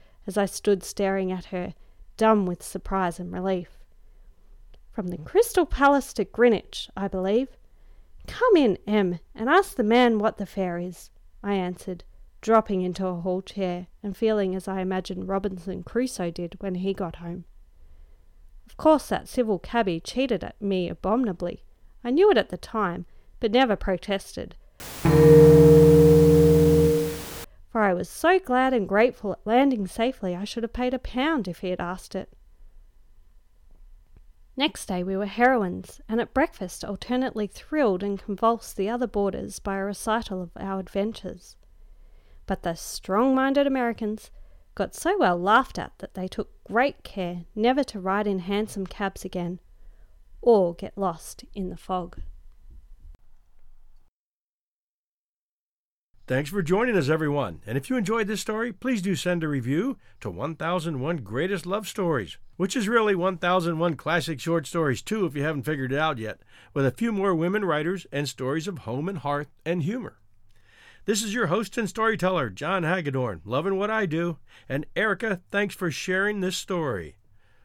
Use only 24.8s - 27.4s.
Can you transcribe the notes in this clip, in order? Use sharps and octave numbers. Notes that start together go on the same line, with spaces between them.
E2 D3 E3 D4 A#4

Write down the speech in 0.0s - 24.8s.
as I stood staring at her, dumb with surprise and relief. From the Crystal Palace to Greenwich, I believe. Come in, Em, and ask the man what the fare is, I answered, dropping into a hall chair and feeling as I imagined Robinson Crusoe did when he got home. Of course, that civil cabby cheated at me abominably. I knew it at the time, but never protested,